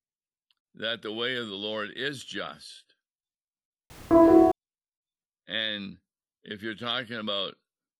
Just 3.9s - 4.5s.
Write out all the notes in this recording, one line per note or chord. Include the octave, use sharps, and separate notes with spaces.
E4
F#4